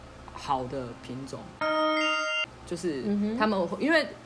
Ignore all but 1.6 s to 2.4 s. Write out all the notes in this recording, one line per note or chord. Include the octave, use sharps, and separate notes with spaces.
D#4 F6
C7 F7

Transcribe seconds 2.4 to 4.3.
就是他们、嗯、因为